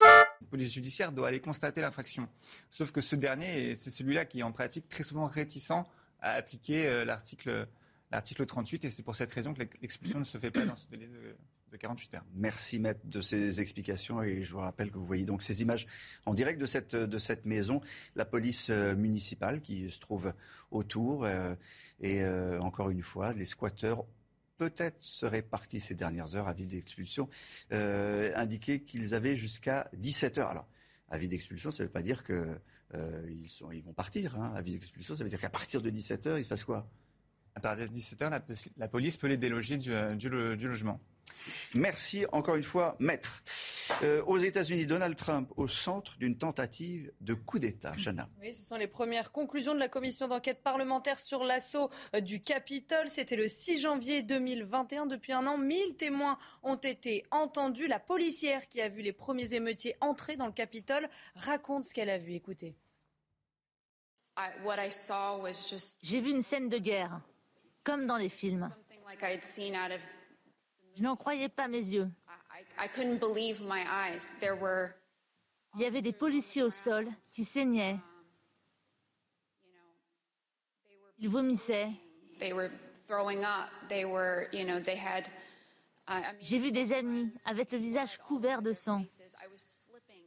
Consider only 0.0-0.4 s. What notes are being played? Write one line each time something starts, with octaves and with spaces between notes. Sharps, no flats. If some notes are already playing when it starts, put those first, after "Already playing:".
A4 D5 F5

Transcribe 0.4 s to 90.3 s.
de police judiciaire, doit aller constater l'infraction. Sauf que ce dernier, c'est celui-là qui est en pratique très souvent réticent à appliquer l'article l'article 38 et c'est pour cette raison que l'expulsion ne se fait pas dans ce délai de, de 48 heures. Merci maître de ces explications et je vous rappelle que vous voyez donc ces images en direct de cette, de cette maison, la police euh, municipale qui se trouve autour euh, et euh, encore une fois les squatteurs peut-être seraient partis ces dernières heures à ville d'expulsion, euh, indiqué qu'ils avaient jusqu'à 17 heures. Alors, avis d'expulsion, ça ne veut pas dire qu'ils euh, ils, ils vont partir. Hein. Avis d'expulsion, ça veut dire qu'à partir de 17 heures, il se passe quoi? À partir de 17 heures, la, la, police peut les déloger du, du, du logement. Merci encore une fois, maître. Euh, aux États-Unis, Donald Trump au centre d'une tentative de coup d'État. Chana. Oui, ce sont les premières conclusions de la commission d'enquête parlementaire sur l'assaut du Capitole. C'était le 6 janvier 2021. Depuis un an, 1000 témoins ont été entendus. La policière qui a vu les premiers émeutiers entrer dans le Capitole raconte ce qu'elle a vu. Écoutez. J'ai vu une scène de guerre, comme dans les films. Je n'en croyais pas mes yeux. Il y avait des policiers au sol qui saignaient. Ils vomissaient. J'ai vu des amis avec le visage couvert de sang.